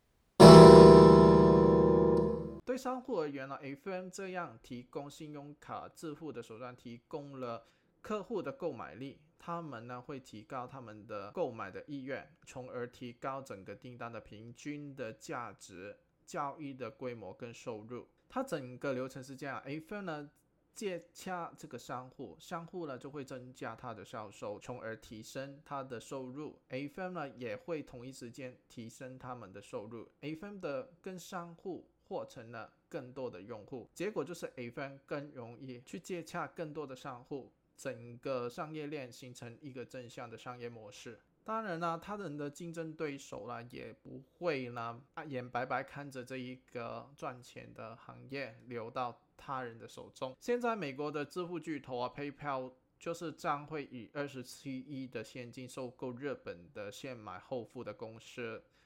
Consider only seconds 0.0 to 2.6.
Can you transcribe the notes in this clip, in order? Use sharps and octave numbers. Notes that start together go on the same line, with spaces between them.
D2 A#2 E3 G3 E4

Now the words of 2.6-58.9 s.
对商户而言呢，A F M 这样提供信用卡支付的手段，提供了 客户的购买力，他们呢会提高他们的购买的意愿，从而提高整个订单的平均的价值、交易的规模跟收入。它整个流程是这样：A firm 呢 接洽这个商户，商户呢就会增加他的销售，从而提升他的收入。A firm 呢也会同一时间提升他们的收入。A firm 的跟商户。获成了更多的用户，结果就是 A 分更容易去接洽更多的商户，整个商业链形成一个正向的商业模式。当然啦，他人的竞争对手啦也不会呢眼白白看着这一个赚钱的行业流到他人的手中。现在美国的支付巨头啊，PayPal 就是将会以二十七亿的现金收购日本的现买后付的公司